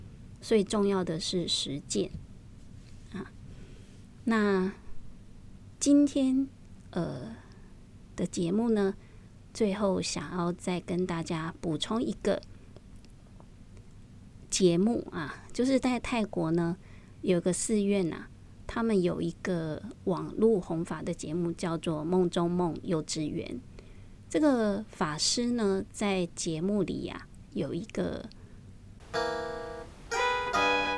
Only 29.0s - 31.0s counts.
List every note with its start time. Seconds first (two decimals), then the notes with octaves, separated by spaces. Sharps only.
29.14 E3 A#3
30.12 G#4 A#4 B4 G5
30.53 G2 B4 D#5 F5 G#5